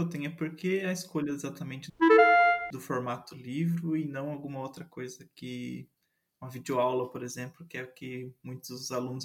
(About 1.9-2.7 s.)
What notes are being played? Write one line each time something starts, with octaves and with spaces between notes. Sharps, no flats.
E4
A4
F5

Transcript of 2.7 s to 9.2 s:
do formato livro e não alguma outra coisa que uma videoaula, por exemplo, que é o que muitos alunos